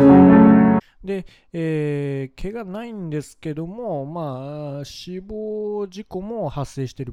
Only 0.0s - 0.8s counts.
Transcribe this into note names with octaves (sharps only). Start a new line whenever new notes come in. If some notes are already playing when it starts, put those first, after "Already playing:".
Already playing: C#3 A3 C#4
F#3
A3